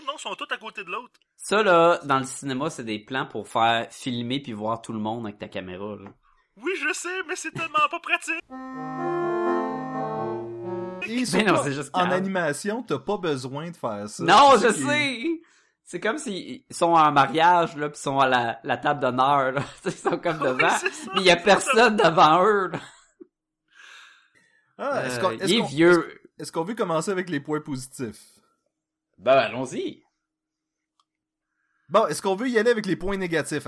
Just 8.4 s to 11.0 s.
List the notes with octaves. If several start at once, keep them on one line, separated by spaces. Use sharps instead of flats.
C4
D#3
F4
A3
C4
D#3
A3
A#2
A#2
F#3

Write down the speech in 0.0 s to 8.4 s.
Non, ils sont tous à côté de l'autre. Ça là, dans le cinéma, c'est des plans pour faire filmer puis voir tout le monde avec ta caméra là. Oui, je sais, mais c'est tellement pas pratique.